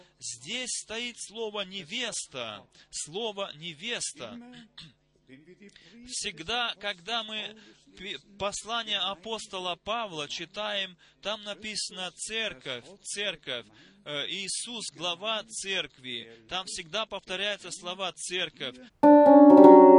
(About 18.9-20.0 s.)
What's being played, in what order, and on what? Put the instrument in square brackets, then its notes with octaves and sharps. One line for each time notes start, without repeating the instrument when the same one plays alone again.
[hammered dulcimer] D4
C#4
F#3
G3
F#3